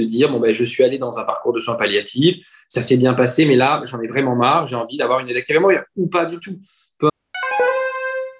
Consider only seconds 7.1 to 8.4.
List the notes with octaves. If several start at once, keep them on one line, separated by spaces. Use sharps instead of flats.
F#5
C5
G#5
B4
C5